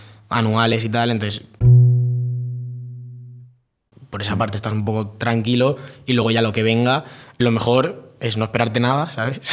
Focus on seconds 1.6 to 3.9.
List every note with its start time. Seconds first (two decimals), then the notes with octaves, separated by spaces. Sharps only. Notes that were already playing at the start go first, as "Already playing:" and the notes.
1.61 B2 A#3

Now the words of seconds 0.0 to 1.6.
anuales y tal, entonces